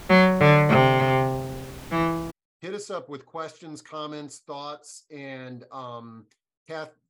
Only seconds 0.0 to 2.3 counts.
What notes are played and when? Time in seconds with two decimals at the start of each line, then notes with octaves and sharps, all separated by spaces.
0.10 F#3
0.41 D3
0.70 C3
1.92 E3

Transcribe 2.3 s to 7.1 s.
hit us up with questions, comments, thoughts, and um, Cathi,